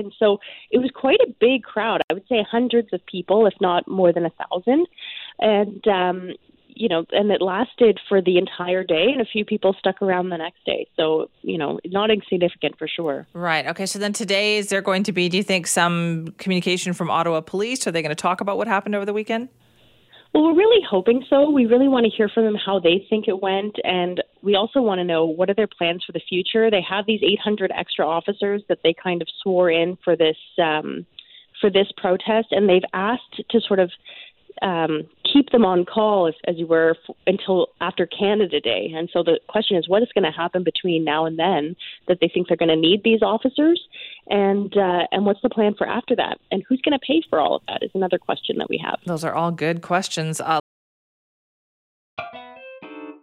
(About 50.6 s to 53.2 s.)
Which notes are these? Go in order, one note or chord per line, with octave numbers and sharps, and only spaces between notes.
E5 F5 G5 D6 F6
B3 E5 F#5
C5
D4 D#4 F#4 A4 C5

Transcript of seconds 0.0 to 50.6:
And so it was quite a big crowd. I would say hundreds of people, if not more than a thousand. And um, you know, and it lasted for the entire day, and a few people stuck around the next day. So, you know, not insignificant for sure. Right. Okay. So then today, is there going to be, do you think, some communication from Ottawa Police? Are they going to talk about what happened over the weekend? Well, we're really hoping so. We really want to hear from them how they think it went, and we also want to know what are their plans for the future. They have these 800 extra officers that they kind of swore in for this um, for this protest, and they've asked to sort of um, keep them on call, as, as you were, f- until after Canada Day. And so the question is, what is going to happen between now and then that they think they're going to need these officers, and uh, and what's the plan for after that, and who's going to pay for all of that is another question that we have. Those are all good questions, uh,